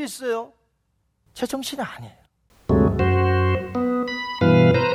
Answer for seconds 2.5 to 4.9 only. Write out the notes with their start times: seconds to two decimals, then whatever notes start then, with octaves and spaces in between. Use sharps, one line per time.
2.69 D2 G2 C3 F#3 G#3 A3
2.99 F#2 F#4 C5
3.75 B3
4.08 B5
4.41 G2 B2 E3 B4 F5
4.74 B4 C5 A#5